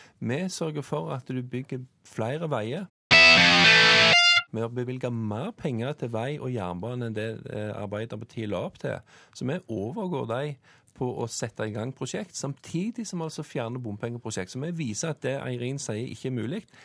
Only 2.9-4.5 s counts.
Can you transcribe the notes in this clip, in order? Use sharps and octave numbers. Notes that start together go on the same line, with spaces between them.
B3 E5
F2
E3 A3
F5